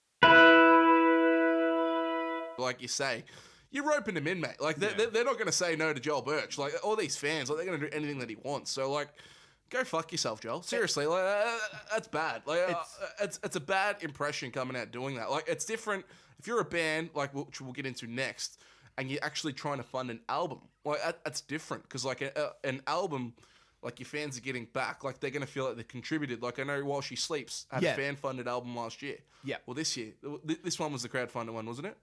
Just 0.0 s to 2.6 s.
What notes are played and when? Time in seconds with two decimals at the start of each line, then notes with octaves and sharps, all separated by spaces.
0.23 E4 B4